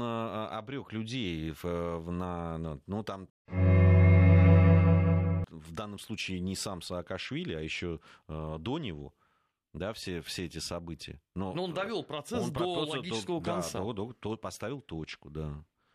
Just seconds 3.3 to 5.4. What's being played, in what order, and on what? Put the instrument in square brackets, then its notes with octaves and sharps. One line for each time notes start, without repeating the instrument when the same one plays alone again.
[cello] F#2 E3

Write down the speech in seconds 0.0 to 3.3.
обрек людей в, на, ну там